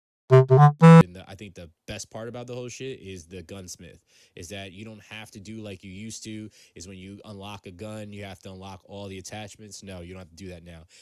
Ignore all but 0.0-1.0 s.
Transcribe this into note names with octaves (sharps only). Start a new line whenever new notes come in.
C3
C3
D3
E3